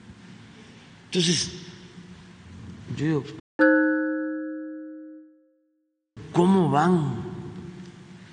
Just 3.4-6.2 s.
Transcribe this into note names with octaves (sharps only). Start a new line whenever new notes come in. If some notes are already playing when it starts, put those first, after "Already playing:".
D#4 C5 E6 F#6 G#6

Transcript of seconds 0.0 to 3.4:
Entonces, yo digo,